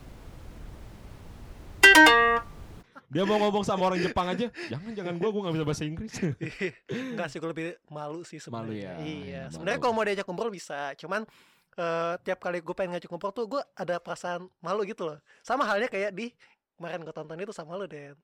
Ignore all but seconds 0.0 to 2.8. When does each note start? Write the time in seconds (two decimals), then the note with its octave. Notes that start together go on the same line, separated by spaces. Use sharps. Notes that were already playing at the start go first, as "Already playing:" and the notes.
1.83 G4
1.95 D#4
2.06 A#3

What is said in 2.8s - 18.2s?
Dia mau ngomong sama orang Jepang aja, jangan jangan gua gua nggak bisa bahasa Inggris. Enggak sih, gue lebih malu sih sebenarnya. Malu ya, Iya, ya, sebenarnya kalau mau diajak kumpul bisa, cuman eh, tiap kali gue pengen ngajak kumpul tuh gue ada perasaan malu gitu loh. Sama halnya kayak di kemarin gue tonton itu sama lo Den.